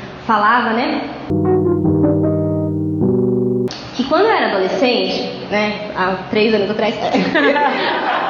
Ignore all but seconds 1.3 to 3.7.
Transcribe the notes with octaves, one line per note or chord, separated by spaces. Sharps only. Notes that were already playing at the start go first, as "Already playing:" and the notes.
Already playing: G2 D#3 F#3
F#4
F4
G2 D#3 G3
D4
D#4
B2 G3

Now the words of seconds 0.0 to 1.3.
falava, né?